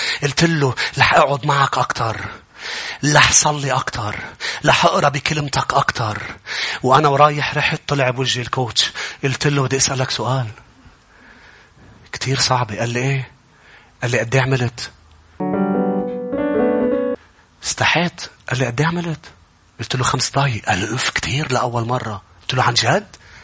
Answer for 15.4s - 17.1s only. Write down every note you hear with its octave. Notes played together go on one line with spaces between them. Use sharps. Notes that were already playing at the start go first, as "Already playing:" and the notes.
Already playing: D3 F#3
G3
B3
C#4
D4
A3
B3
B3
C#4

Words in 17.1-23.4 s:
استحيت. قال لي قد إيه عملت؟ قلت له خمس دقايق. قال لي أوف كتير لأول مرة. قلت له عن جد؟